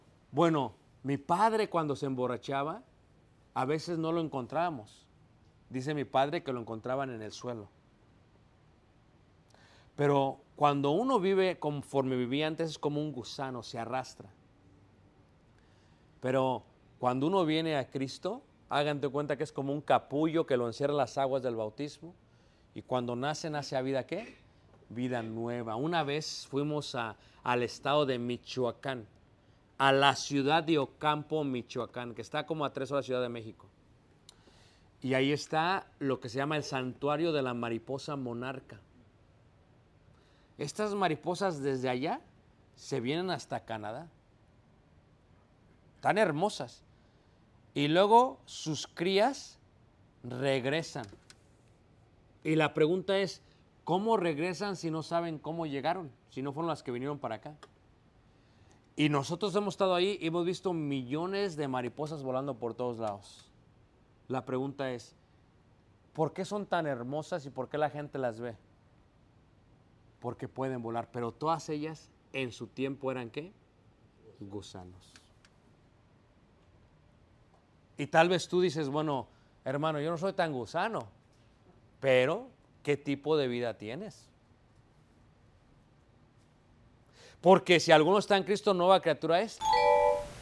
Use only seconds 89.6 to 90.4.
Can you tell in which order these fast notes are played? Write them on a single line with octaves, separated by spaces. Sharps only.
A5 G#5 B5 B4 D5